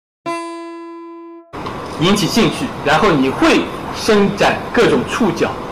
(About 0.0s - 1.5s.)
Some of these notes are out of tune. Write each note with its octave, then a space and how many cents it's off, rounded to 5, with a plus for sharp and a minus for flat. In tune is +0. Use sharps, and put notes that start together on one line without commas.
E4 +35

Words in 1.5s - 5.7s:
引起兴趣，然后你会伸展各种触角，